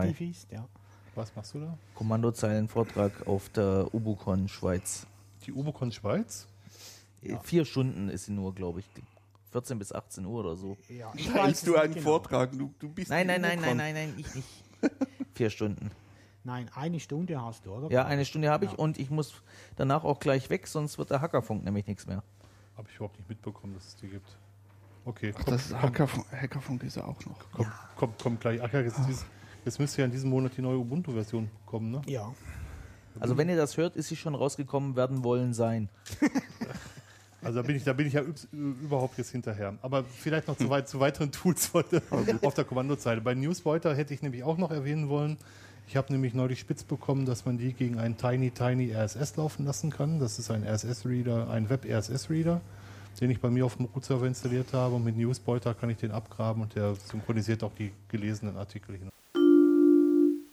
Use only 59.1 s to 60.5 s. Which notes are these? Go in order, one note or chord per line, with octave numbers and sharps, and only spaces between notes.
D4 F4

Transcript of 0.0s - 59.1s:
aktiv ist. Ja. Was machst du da? Kommandozeilenvortrag auf der Ubucon Schweiz. Die Ubicon Schweiz? Äh, Vier Stunden ist sie nur, glaube ich. 14 bis 18 Uhr oder so. Ja, ich Teilst du einen genau. Vortrag? Du, du bist Nein, nein, nein, nein, nein, nein, ich nicht. Vier Stunden. Nein, eine Stunde hast du, oder? Ja, eine Stunde habe ich Ja. und ich muss danach auch gleich weg, sonst wird der Hackerfunk nämlich nichts mehr. Habe ich überhaupt nicht mitbekommen, dass es die gibt. Okay, Ach, komm, das ist Hackerfunk, Hackerfunk ist ja auch noch. komm, komm, komm gleich. Ach ja, jetzt, dieses- jetzt müsste ja in diesem Monat die neue Ubuntu-Version kommen, ne? Ja. Also wenn ihr das hört, ist sie schon rausgekommen, werden wollen sein. Also da bin ich, da bin ich ja überhaupt jetzt hinterher. Aber vielleicht noch zu, weit, zu weiteren Tools der, auf der Kommandozeile. Bei Newspointer hätte ich nämlich auch noch erwähnen wollen. Ich habe nämlich neulich spitz bekommen, dass man die gegen einen Tiny Tiny RSS laufen lassen kann. Das ist ein RSS-Reader, ein Web-RSS-Reader, den ich bei mir auf dem Root-Server installiert habe. Und mit Newspointer kann ich den abgraben und der synchronisiert auch die gelesenen Artikel hin